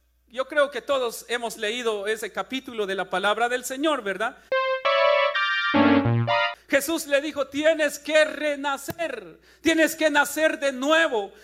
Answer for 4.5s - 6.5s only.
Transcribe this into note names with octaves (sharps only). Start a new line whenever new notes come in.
C5
C#5 D5 E5 B5 C#6
D6 F6 G6 A6 A#6
G2 A3 A#3 C#4 D4
A#2
D5 F5 A#5 B5 D#6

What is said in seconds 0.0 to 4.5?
yo creo que todos hemos leído ese capítulo de la palabra del Señor, ¿verdad?